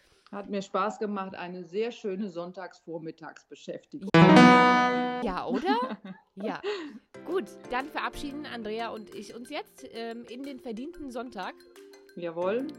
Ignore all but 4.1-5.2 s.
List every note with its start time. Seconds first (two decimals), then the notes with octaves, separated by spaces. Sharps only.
4.14 E3
4.22 F#3
4.29 D#4
4.36 B3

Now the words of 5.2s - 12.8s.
Ja, oder? ja. Gut, dann verabschieden Andrea und ich uns jetzt ähm, in den verdienten Sonntag Jawohl.